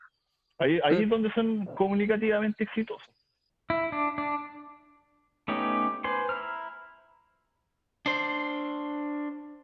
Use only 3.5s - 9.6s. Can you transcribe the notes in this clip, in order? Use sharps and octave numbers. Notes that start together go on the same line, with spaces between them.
E4
D4
D4
A3 B3 C#4 D#4 G4
B4 C5 G#5 C6
E4 A#5 F6
D4 C5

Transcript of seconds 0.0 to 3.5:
Ahí, ahí es donde son comunicativamente exitosos.